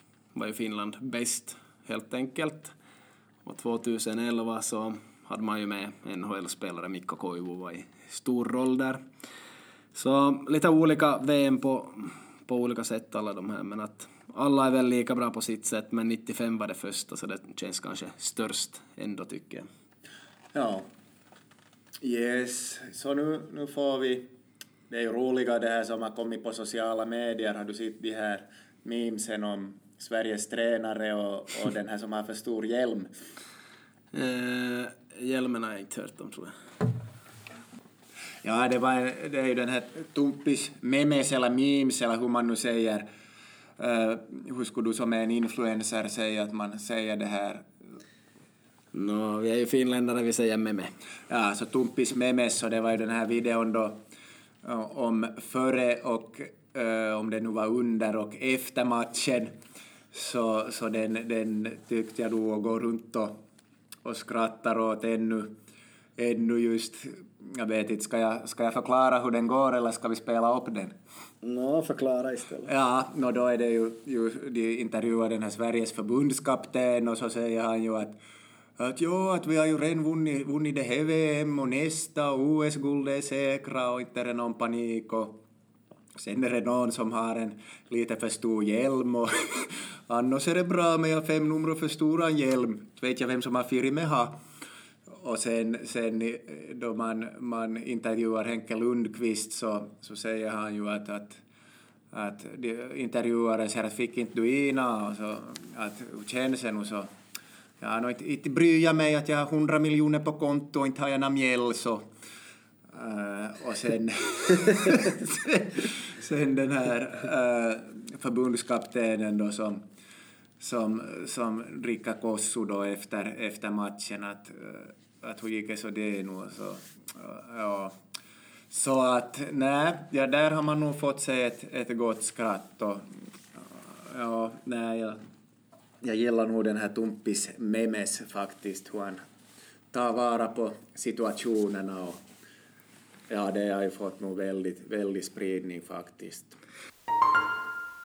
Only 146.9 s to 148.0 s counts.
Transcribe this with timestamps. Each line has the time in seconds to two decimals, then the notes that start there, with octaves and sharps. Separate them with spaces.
147.08 A#5
147.22 C6
147.35 F6